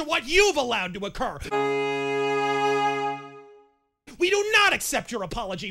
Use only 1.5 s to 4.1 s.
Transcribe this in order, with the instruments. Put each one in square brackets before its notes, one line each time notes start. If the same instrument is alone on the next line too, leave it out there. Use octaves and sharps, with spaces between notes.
[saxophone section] C#3 G#4